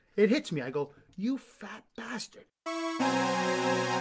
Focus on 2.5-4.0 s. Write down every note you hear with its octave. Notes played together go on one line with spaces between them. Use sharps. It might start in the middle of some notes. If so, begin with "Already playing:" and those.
E4 C#6
B2 F#3 C4 C5 G#5 A#5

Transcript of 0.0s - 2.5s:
It hits me. I go, you fat bastard.